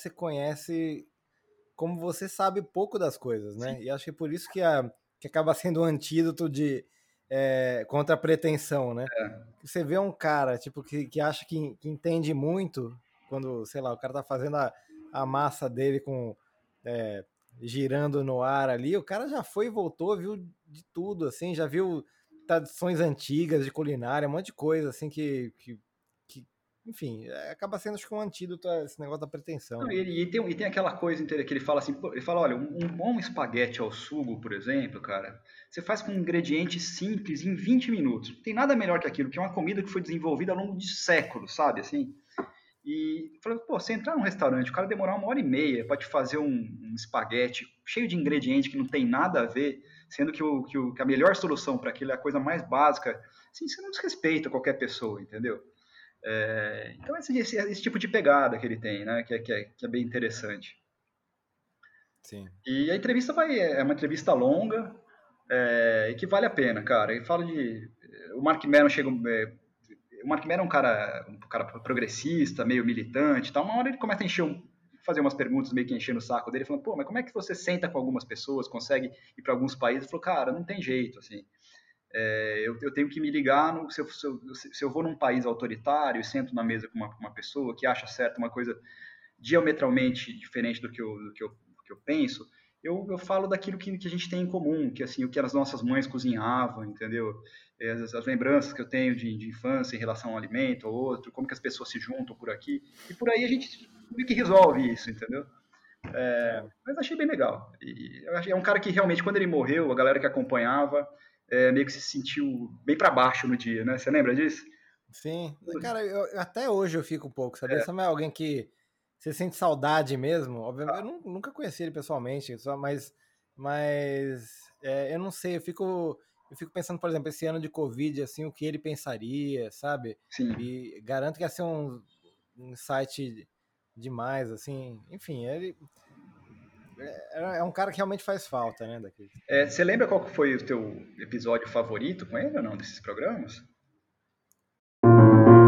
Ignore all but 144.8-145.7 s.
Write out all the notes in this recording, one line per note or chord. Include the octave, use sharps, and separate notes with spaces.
A#2
A2
A2
A#2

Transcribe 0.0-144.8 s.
você conhece como você sabe pouco das coisas, né? Sim. E acho que é por isso que, a, que acaba sendo um antídoto de é, contra a pretensão, né? É. Você vê um cara tipo que, que acha que, que entende muito quando, sei lá, o cara tá fazendo a, a massa dele com é, girando no ar ali, o cara já foi e voltou, viu de tudo, assim, já viu tradições antigas de culinária, um monte de coisa, assim, que, que, que enfim, é, acaba sendo acho que um antídoto a esse negócio da pretensão. Não, né? e, e, tem, e tem aquela coisa inteira que ele fala assim, ele fala, olha, um, um bom espaguete ao sugo, por exemplo, cara, você faz com ingredientes simples em 20 minutos. Tem nada melhor que aquilo, que é uma comida que foi desenvolvida ao longo de séculos, sabe, assim? E falou, pô, você entrar num restaurante, o cara demorar uma hora e meia para te fazer um, um, espaguete cheio de ingrediente que não tem nada a ver, sendo que, o, que, o, que a melhor solução para aquilo é a coisa mais básica, assim, você não desrespeita qualquer pessoa, entendeu? É, então, esse, esse, esse, tipo de pegada que ele tem, né, que é, que é, que é bem interessante. Sim. E a entrevista vai, é uma entrevista longa, É, e que vale a pena, cara. E falo de. O Mark Meron chega. É, o Mark Meron é um cara, um cara progressista, meio militante tal. Uma hora ele começa a encher um, fazer umas perguntas meio que enchendo o saco dele, falando, pô, mas como é que você senta com algumas pessoas, consegue ir para alguns países? Ele falou, cara, não tem jeito, assim. É, eu, eu, tenho que me ligar no, se, eu, se, eu, se, eu, vou num país autoritário e sento na mesa com uma, uma pessoa que acha certo uma coisa diametralmente diferente do que eu, do que eu, do que eu penso, eu, eu falo daquilo que, que, a gente tem em comum, que assim o que as nossas mães cozinhavam, entendeu? É, as, as lembranças que eu tenho de, de, infância em relação a um alimento ou outro, como que as pessoas se juntam por aqui, e por aí a gente meio que resolve isso, entendeu? É, mas achei bem legal. E é um cara que realmente, quando ele morreu, a galera que acompanhava é, meio que se sentiu bem para baixo no dia, né? Você lembra disso? Sim. Cara, eu, até hoje eu fico um pouco, sabe? É. Você não é alguém que você sente saudade mesmo? Obviamente, ah. eu nunca conheci ele pessoalmente, só, mas, mas é, eu não sei, eu fico, eu fico pensando, por exemplo, esse ano de Covid, assim, o que ele pensaria, sabe? Sim. E garanto que ia ser um, um site demais, assim, enfim, ele é, é um cara que realmente faz falta, né? Daqui. É, você lembra qual foi o teu episódio favorito com ele ou não, desses programas?